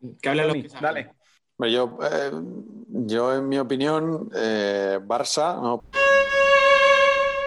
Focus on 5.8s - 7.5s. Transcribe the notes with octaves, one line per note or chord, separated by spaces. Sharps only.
C#5
C#5